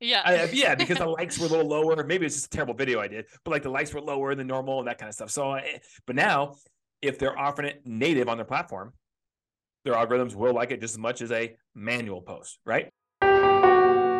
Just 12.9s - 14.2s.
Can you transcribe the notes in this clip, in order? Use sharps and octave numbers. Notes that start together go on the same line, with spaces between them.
G4
G4
F#4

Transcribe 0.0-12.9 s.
Yeah. I, yeah, because the likes were a little lower. Maybe it's just a terrible video I did, but like the likes were lower than normal and that kind of stuff. So, but now if they're offering it native on their platform, their algorithms will like it just as much as a manual post, right?